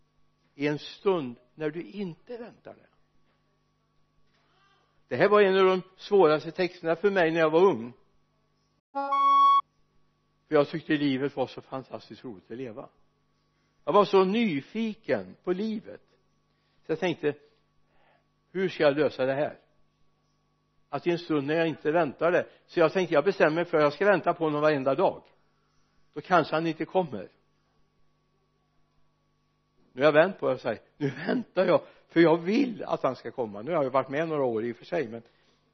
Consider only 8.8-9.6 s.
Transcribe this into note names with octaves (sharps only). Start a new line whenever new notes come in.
C#4
C#6